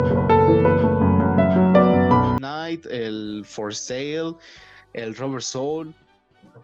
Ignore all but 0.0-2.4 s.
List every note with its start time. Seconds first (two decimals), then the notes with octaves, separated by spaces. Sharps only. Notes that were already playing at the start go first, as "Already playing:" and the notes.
Already playing: F#1 B1 B4
0.11 F#1
0.17 B4
0.29 F#1 A4
0.48 E3
0.65 F#1 B4
0.83 A3
1.01 F#2
1.20 F#2
1.38 F#2 E5
1.56 F#3
1.74 B3 D5
1.93 F#2
2.11 B1 B5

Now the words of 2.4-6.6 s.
Night, el For Sale, el Rubber Soul,